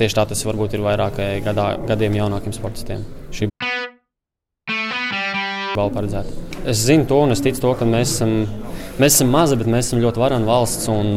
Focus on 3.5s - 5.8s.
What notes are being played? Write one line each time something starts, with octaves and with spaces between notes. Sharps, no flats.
B3
A3
B3
G3
G3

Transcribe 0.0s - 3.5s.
tieši tā tas varbūt ir vairāk eh, gadā, gadiem jaunākiem sportistiem. Šī